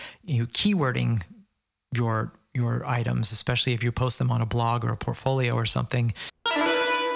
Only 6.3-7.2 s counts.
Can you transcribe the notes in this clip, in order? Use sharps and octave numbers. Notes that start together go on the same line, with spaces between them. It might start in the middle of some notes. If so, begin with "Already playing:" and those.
A#4
E4
D4
E4
B4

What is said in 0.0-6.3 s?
you know, keywording your your items, especially if you post them on a blog or a portfolio or something,